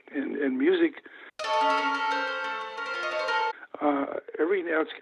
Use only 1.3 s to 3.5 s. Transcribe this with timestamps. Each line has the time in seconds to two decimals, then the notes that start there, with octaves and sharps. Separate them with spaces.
1.39 D#5
1.44 A4 C#5
1.53 D#5
1.61 C#4
1.70 A4
1.78 C#4 A#4
1.95 A4
2.10 C#4 C5
2.27 A4
2.44 A3
2.61 A3
2.77 C#4 A#4
2.86 C5
2.94 F4 C#5
3.03 D#5
3.11 A3 C#5
3.19 C5
3.28 A4 A#4